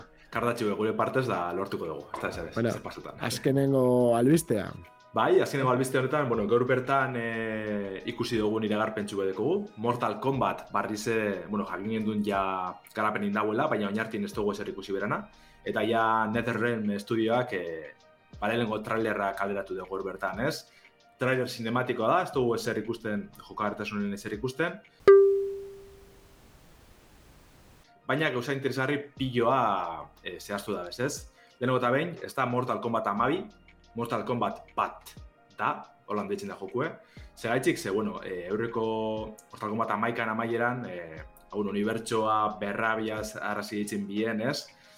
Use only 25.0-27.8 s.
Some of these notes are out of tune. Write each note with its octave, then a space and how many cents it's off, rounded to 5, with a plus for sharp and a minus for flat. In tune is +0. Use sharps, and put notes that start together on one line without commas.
G4 +10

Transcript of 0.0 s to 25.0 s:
kardatxu gure partez da lortuko dugu, ez da ez, ez, Bueno, ez pasatan. Bai, azkeneko albiste honetan, bueno, gaur bertan e, ikusi dugun iragarpentsu bedekogu. Mortal Kombat barrize, bueno, jakin duen ja garapen indauela, baina oinartin ez dugu ezer ikusi berana. Eta ja NetherRealm estudioak e, balelengo trailerra kalderatu dugu gaur bertan, ez? Trailer sinematikoa da, ez dugu ezer ikusten, jokagartasunen ezer ikusten,